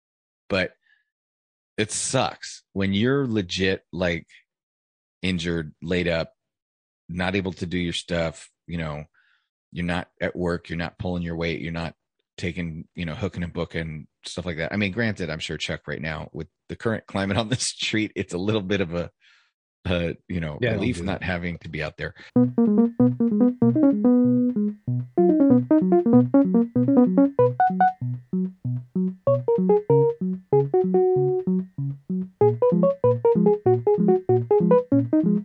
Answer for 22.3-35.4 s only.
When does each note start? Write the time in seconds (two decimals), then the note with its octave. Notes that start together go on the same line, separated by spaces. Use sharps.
22.36 B2 B3
22.58 A#3
22.67 G#3
22.78 A#3
23.00 B2 B3
23.20 A#3
23.31 G#3
23.41 B3
23.62 B2 A#3
23.76 D#4
23.83 C#4
23.93 G#3
24.04 B3
24.25 B2
24.56 G#3
24.88 B2
25.18 F#3 F4
25.29 D#4
25.40 C#4
25.50 B2 B3
25.71 D#4
25.82 F#3
25.92 F4
26.06 A#3
26.13 B2 B3
26.34 C#4
26.45 F#3
26.54 A#3
26.76 B2 B3
26.88 C#4
26.97 B3
27.07 F#3
27.18 C#4
27.39 B2 B4
27.60 F#5
27.70 F#3
27.80 F#5
28.02 B2
28.33 F#3
28.64 B2
28.96 F#3
29.27 B2 C#5
29.48 A#4
29.59 F#3
29.69 G#4
29.90 C#3 A#4
30.21 F#3
30.53 C#3 G#4
30.74 F#4
30.84 F#3
30.94 F#4
31.16 C#3
31.47 F#3
31.78 C#3
32.10 F#3
32.41 A#2 G#4
32.62 B4
32.72 F3 G#3
32.83 C#5
33.04 A#2 B4
33.25 A#4
33.35 F3 G#3
33.46 G#4
33.66 A#2 F#4
33.87 G#4
33.98 F3 G#3
34.08 F#4
34.29 A#2 F#4
34.51 G#4
34.60 F3 G#3
34.71 B4
34.92 A#2 C#4
35.13 D#4
35.23 F3 G#3